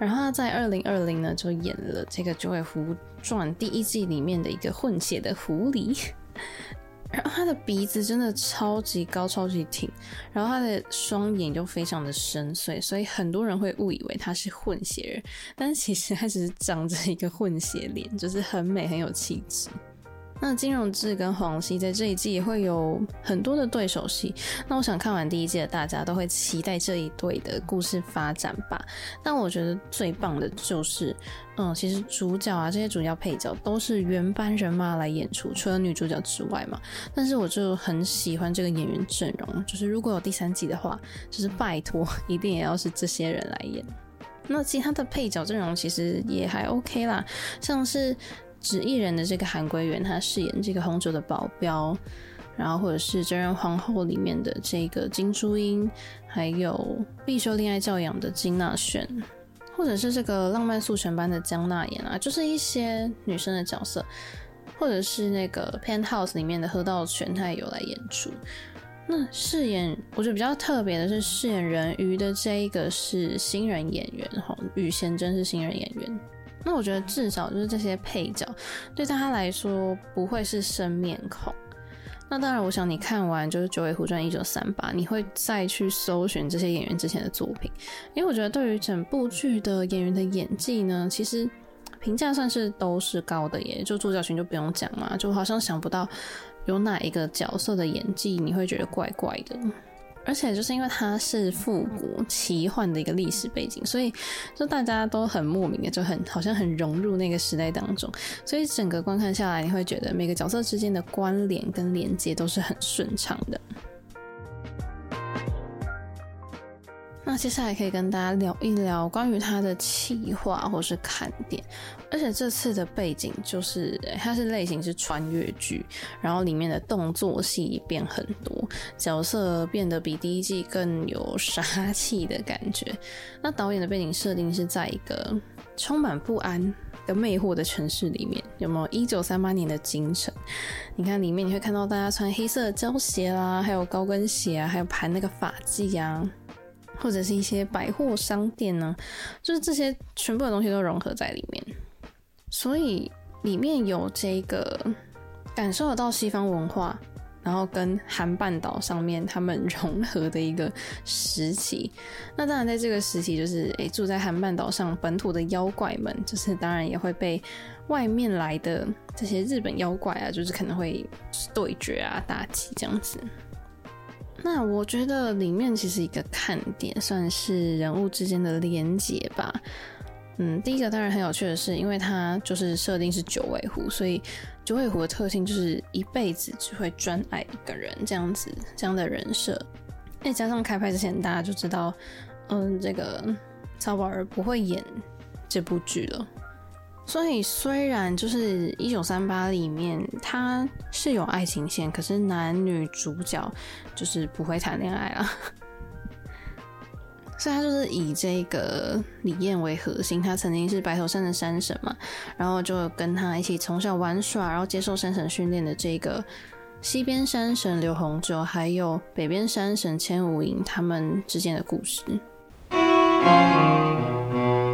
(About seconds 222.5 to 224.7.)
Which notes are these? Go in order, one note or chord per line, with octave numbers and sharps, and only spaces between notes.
E4 F#4
F3 C#4 F4
D#3
B2
B2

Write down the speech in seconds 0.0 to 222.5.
然后他在二零二零呢就演了这个《九尾狐传》第一季里面的一个混血的狐狸。然后他的鼻子真的超级高，超级挺，然后他的双眼就非常的深邃，所以很多人会误以为他是混血人，但其实他只是长着一个混血脸，就是很美，很有气质。那金融志跟黄熙在这一季也会有很多的对手戏。那我想看完第一季的大家都会期待这一对的故事发展吧。但我觉得最棒的就是，嗯，其实主角啊，这些主要配角都是原班人马来演出，除了女主角之外嘛。但是我就很喜欢这个演员阵容，就是如果有第三季的话，就是拜托一定也要是这些人来演。那其他的配角阵容其实也还 OK 啦，像是。纸艺人的这个韩归元，他饰演这个红酒的保镖，然后或者是真人皇后里面的这个金珠英，还有必修恋爱教养的金娜炫，或者是这个浪漫速成班的姜娜妍啊，就是一些女生的角色，或者是那个 Penthouse 里面的河道全，他也有来演出。那饰演我觉得比较特别的是饰演人鱼的这一个是新人演员哈，宇贤真是新人演员。那我觉得至少就是这些配角对他来说不会是生面孔。那当然，我想你看完就是《九尾狐传》一九三八，你会再去搜寻这些演员之前的作品，因为我觉得对于整部剧的演员的演技呢，其实评价算是都是高的耶。就主角群就不用讲嘛，就好像想不到有哪一个角色的演技你会觉得怪怪的。而且就是因为它是复古奇幻的一个历史背景，所以就大家都很莫名的就很好像很融入那个时代当中，所以整个观看下来，你会觉得每个角色之间的关联跟连接都是很顺畅的。那接下来可以跟大家聊一聊关于它的企划或是看点，而且这次的背景就是它是类型是穿越剧，然后里面的动作戏变很多，角色变得比第一季更有杀气的感觉。那导演的背景设定是在一个充满不安跟魅惑的城市里面，有没有？一九三八年的京城，你看里面你会看到大家穿黑色胶鞋啦，还有高跟鞋啊，还有盘那个发髻啊。或者是一些百货商店呢，就是这些全部的东西都融合在里面，所以里面有这个感受得到西方文化，然后跟韩半岛上面他们融合的一个时期。那当然，在这个时期，就是诶、住在韩半岛上本土的妖怪们，就是当然也会被外面来的这些日本妖怪啊，就是可能会对决啊、打击这样子。那我觉得里面其实一个看点算是人物之间的连结吧。嗯，第一个当然很有趣的是，因为它就是设定是九尾狐，所以九尾狐的特性就是一辈子只会专爱一个人这样子，这样的人设。再加上开拍之前大家就知道，嗯，这个曹宝儿不会演这部剧了。所以虽然就是一九三八里面它是有爱情线，可是男女主角就是不会谈恋爱啊。所以他就是以这个李艳为核心，他曾经是白头山的山神嘛，然后就跟他一起从小玩耍，然后接受山神训练的这个西边山神刘红九，还有北边山神千无影他们之间的故事。